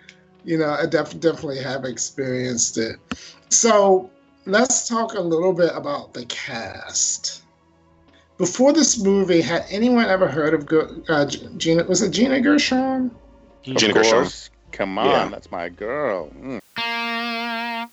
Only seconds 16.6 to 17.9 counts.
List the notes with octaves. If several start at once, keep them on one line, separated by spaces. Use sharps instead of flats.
A#3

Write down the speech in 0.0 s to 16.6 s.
you know, I def- definitely have experienced it. So let's talk a little bit about the cast. Before this movie, had anyone ever heard of uh, Gina? Was it Gina Gershon? Gina of Gershon. Come on, Yeah. that's my girl. Mm.